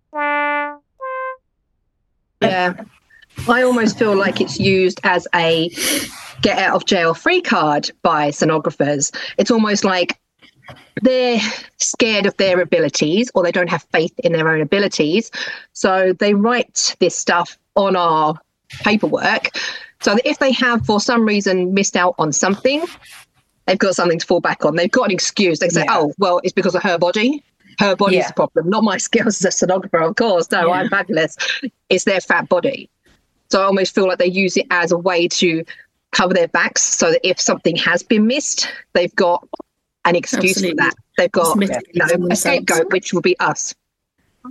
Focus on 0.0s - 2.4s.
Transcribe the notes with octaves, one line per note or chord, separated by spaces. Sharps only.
D4
C5